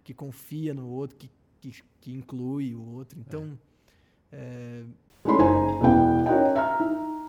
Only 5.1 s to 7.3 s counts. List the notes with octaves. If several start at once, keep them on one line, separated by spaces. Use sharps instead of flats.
G#3 A3 C#4 D#4 B5 C6
F#1 D#4 C5 G#5
E1 E3 B3 G5
C#4 D#4 F#4 A#4 D#5 G5
E5 A#5 F6
D#4